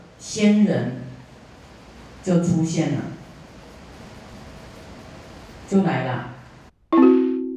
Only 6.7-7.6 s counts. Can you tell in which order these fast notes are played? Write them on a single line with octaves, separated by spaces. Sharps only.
E4 C4 F#4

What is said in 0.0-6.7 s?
仙人就出现了，就来了。